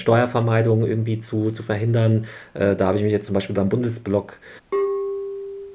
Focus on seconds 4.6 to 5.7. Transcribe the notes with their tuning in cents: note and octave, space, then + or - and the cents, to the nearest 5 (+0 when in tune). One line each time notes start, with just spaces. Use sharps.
G4 +15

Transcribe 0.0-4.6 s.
Steuervermeidung irgendwie zu, zu verhindern. Äh, da habe ich mich jetzt zum Beispiel beim Bundesblock